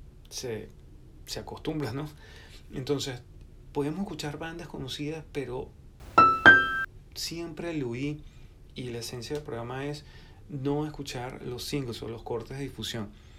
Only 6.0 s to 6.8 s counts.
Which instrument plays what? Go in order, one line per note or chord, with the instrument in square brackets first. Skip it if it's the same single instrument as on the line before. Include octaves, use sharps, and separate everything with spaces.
[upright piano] E6
G6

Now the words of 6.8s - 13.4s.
siempre le oí y la esencia del programa es no escuchar los singles o los cortes de difusión,